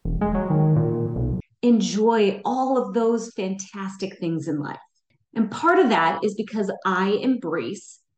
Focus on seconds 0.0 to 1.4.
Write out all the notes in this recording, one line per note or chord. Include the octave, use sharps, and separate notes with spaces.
E1
G#3
F#3
D#3
A#2
B1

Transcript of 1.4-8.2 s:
enjoy all of those fantastic things in life. And part of that is because I embrace